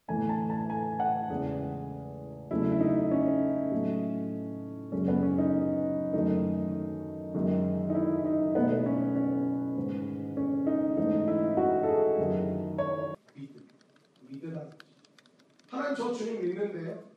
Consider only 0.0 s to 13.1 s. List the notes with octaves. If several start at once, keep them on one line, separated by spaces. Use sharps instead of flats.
A2 E3 A3 G#5
A5
A5
G#5
F#5
E2 C#3 G#3 G#4
E2 C#3 F#3 A3 E4
E4
D#4
C#4
A2 F#3 A3
F#2 C#3 G#3 C#4
B3
C#4
D#4
F#2 D#3 A3 D#4
F#2 D#3 G#3
D#4
E4
D#4
B2 A3 B3
B3
C#4
C#4
G#2 D#3 G#3
C#4
D#4
G#2 E3 A3 D#4
E4
F#4
A4
G#4
F#2 D#3 F#3
C#5